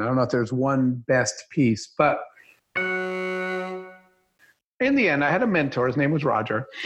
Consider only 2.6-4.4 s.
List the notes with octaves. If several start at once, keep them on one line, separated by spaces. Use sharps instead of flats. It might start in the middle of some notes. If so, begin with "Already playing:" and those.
F#3 F#5